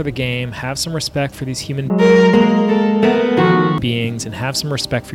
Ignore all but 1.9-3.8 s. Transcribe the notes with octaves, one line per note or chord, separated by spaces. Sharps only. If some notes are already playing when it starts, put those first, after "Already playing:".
Already playing: F#3 G#3
A#4
G#3 A#3
A4
A3 B3 A#4
D#3 F3 F#4